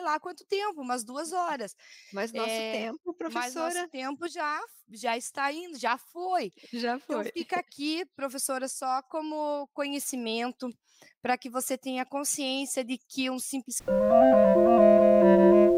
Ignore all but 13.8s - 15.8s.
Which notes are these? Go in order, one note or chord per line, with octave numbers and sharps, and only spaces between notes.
G3 C5
G#3
A#3 E5
C4
G#3 C5
G3
G#3 F4
A#3
G#3 E5
G#3 C5
G3 F4
G3
F4
G#3